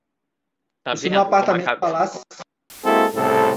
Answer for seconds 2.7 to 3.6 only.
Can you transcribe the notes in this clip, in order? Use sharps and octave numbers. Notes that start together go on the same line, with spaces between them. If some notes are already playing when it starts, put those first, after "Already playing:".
G#3 A#3 C4 E4 F#4 A4
C2 A2 C#3 C4 A4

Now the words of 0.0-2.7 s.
Tá se meu apartamento falasse.